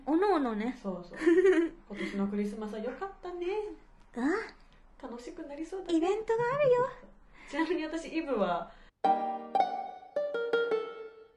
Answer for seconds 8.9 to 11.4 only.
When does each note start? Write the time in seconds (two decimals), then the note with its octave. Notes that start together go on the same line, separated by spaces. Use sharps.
9.04 G3 A#3 D#4 G5
9.55 G5
9.60 F#5
10.16 D5
10.34 A#4
10.53 A#4
10.71 A4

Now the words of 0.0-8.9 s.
おのおのね。そうそう今年のクリスマスは良かったねあ、楽しくなりそうだねイベントがあるよ。ちなみに私イブは